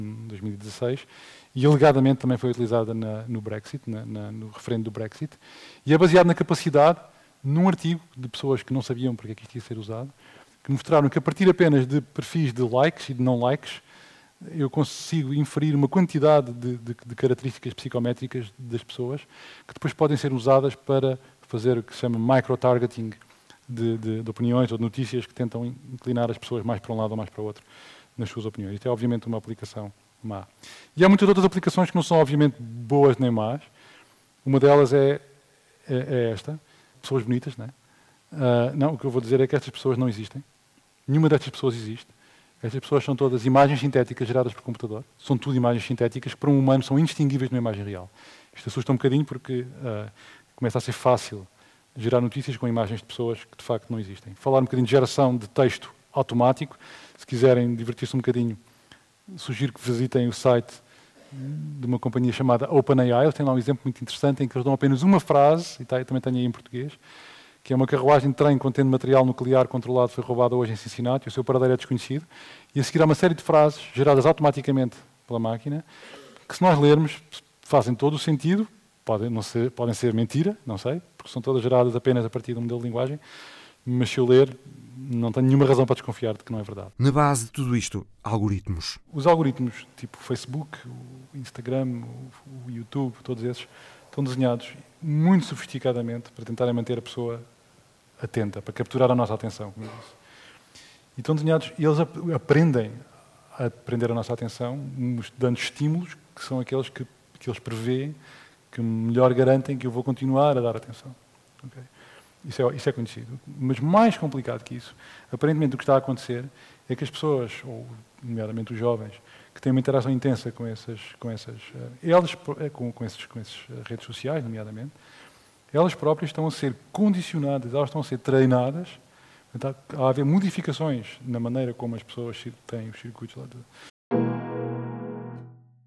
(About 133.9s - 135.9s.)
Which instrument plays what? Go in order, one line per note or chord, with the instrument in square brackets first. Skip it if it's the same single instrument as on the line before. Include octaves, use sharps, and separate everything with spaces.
[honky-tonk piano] B2 E3 G#3 A#3